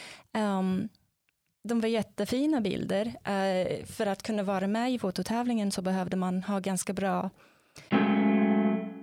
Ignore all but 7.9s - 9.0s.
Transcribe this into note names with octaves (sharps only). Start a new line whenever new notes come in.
F#3 G#3 A3 C#4 G5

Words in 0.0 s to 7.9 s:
Um, de var jättefina bilder. Uh, för att kunna vara med i fototävlingen så behövde man ha ganska bra